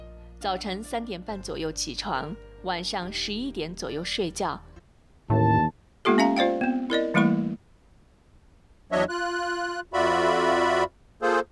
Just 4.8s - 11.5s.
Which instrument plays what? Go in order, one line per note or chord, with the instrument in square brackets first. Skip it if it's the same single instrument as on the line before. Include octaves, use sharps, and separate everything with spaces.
[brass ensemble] A1 D#2 A5 [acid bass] A2
[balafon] G#3 A#3 B3 F4 G4 A4
C#4 E5 F5 A#5
F4 C5 D5 F5 G5
B3 C4
E4 A#4 D5 D#5
E3 G3 A3 A#3 E4 C#6
[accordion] E2 F#3 D4 C#5 D#5 E5
F4 F#6
F2 F4 F#4 D5 E5 B5
A#3 F4 G#4 A4 C5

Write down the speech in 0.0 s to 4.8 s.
早晨三点半左右起床，晚上十一点左右睡觉。